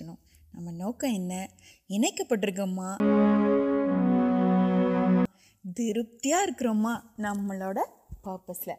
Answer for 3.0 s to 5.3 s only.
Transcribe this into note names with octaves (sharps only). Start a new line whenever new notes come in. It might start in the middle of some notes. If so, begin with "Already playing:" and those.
Already playing: G#3 C#4
F#3 B3